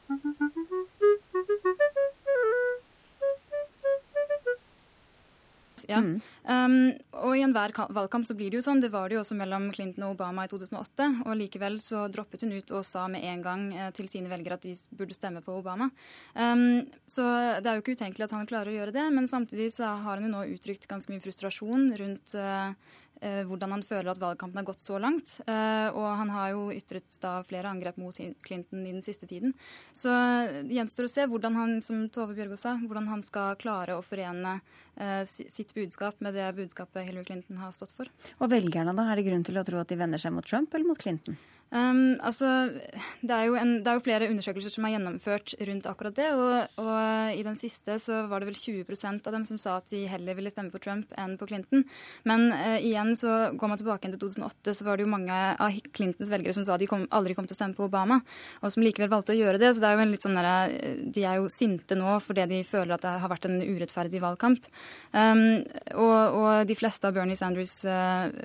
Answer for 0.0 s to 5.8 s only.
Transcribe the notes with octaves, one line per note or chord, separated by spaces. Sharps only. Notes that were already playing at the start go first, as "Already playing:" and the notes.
C#4
D4
D4
E4
F#4
G#4
F#4
G#4
F#4
D5
C#5
C#5
B4
A4
B4
C#5
D5
C#5
D5
D5
B4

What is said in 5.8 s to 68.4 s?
Sanders, ja. Mm. Um, og i enhver valgkamp så blir det jo sånn. Det var det jo også mellom Clinton og Obama i 2008. Og likevel så droppet hun ut og sa med en gang til sine velgere at de burde stemme på Obama. Um, så det er jo ikke utenkelig at han klarer å gjøre det, men samtidig så har han jo nå uttrykt ganske mye frustrasjon rundt eh, eh, hvordan han føler at valgkampen har gått så langt. Eh, og han har jo ytret da flere angrep mot Clinton i den siste tiden. Så det gjenstår å se hvordan han, som Tove Bjørgo sa, hvordan han skal klare å forene sitt budskap med det budskapet Hillary Clinton har stått for. Og velgerne, da? Er det grunn til å tro at de vender seg mot Trump eller mot Clinton? Um, altså, det er, en, det er jo flere undersøkelser som er gjennomført rundt akkurat det. Og, og i den siste så var det vel 20% av dem som sa at de heller ville stemme på Trump enn på Clinton. Men uh, igjen så går man tilbake til 2008, så var det jo mange av Clintons velgere som sa de kom, aldri kom til å stemme på Obama, og som likevel valgte å gjøre det. Så det er jo en litt sånn der, de er jo sinte nå fordi de føler at det har vært en urettferdig valgkamp. Um, og, og de fleste av Bernie Sanders uh,